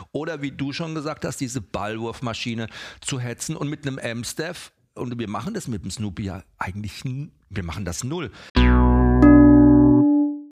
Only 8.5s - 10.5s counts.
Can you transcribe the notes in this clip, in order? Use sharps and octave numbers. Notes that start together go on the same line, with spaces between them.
B1 B2
D4